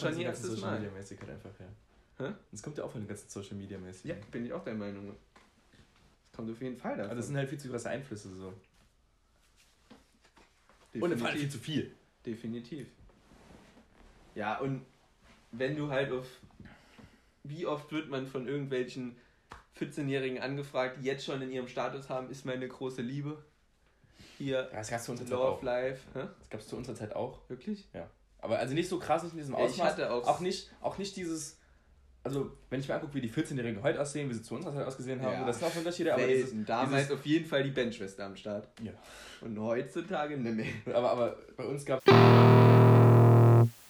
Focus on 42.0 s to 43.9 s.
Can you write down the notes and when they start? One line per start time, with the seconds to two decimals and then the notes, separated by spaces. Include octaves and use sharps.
42.08 A#2 G4